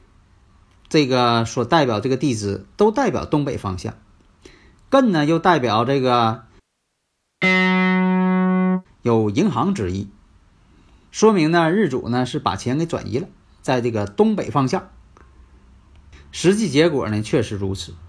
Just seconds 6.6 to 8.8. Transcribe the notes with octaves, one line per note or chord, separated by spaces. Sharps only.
F#3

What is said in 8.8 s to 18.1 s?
有银行之意。说明呢，日主呢是把钱给转移了，在这个东北方向。实际结果呢，确实如此。